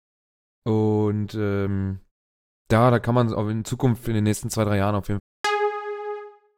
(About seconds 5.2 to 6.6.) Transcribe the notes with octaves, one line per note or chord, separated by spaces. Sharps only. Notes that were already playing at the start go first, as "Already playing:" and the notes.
G#4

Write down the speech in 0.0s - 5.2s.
Und ähm, da, da kann man auch in Zukunft in den nächsten zwei, drei Jahren auf jeden